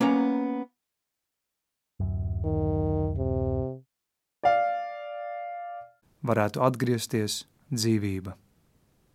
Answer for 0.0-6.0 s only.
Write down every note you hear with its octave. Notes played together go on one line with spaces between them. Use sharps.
A#3 B3 C#4 A#5
D1 F#2
D#3
C3
D5 F5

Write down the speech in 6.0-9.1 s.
varētu atgriezties dzīvība.